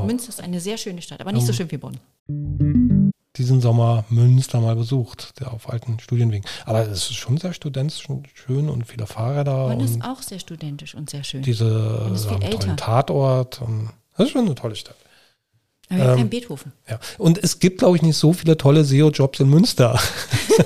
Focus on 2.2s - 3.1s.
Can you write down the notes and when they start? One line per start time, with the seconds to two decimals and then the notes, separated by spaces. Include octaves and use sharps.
2.29 D3
2.45 F1
2.59 F2 D3
2.75 G1 B3
2.90 D3 G3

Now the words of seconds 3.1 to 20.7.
diesen Sommer Münster mal besucht, der auf alten Studienwegen. Aber es ist schon sehr studentisch und schön und viele Fahrräder Bonn ist und auch sehr studentisch und sehr schön. diese ist viel tollen älter. Tatort. Und das ist schon eine tolle Stadt. Aber ähm, kein Beethoven. Ja. Und es gibt, glaube ich, nicht so viele tolle SEO-Jobs in Münster.